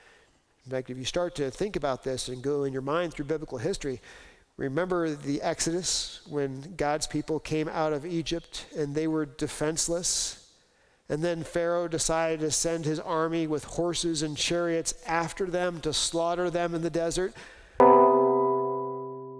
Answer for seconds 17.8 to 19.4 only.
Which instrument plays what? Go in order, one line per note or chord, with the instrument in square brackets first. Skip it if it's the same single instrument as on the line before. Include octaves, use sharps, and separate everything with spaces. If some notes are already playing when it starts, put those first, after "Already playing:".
Already playing: [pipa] C3 B3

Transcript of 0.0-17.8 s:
In fact, if you start to think about this and go in your mind through biblical history, remember the Exodus when God's people came out of Egypt and they were defenseless. And then Pharaoh decided to send his army with horses and chariots after them to slaughter them in the desert.